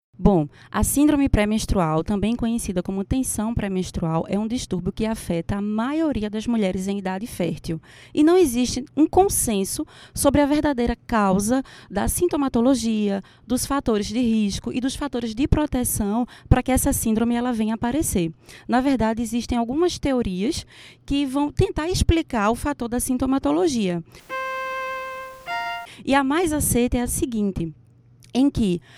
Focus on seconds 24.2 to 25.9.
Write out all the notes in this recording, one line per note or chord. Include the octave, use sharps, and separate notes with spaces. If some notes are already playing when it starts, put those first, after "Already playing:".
C5
F5 A#5